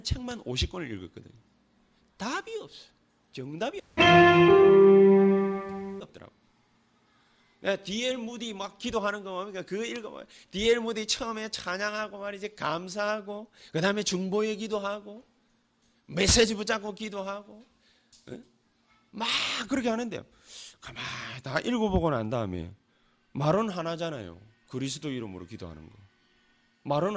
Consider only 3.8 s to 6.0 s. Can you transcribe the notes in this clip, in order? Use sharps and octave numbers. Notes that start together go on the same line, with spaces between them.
E3 F4 E7 G7
G3 G4